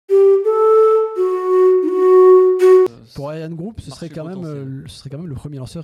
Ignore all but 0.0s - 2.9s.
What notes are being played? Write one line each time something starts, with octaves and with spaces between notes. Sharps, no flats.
G4
A4
F#4
D#4
F#4
F#4